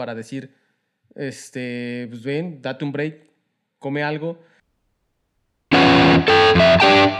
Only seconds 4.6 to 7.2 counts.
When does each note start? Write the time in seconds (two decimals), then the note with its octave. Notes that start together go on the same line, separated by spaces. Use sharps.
5.73 E2 C#4 F4 B4 F#5
6.28 A4 G5
6.55 F2 E5
6.80 D4 G4 G5 A5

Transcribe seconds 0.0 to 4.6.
Para decir, este, pues ven, date un break, come algo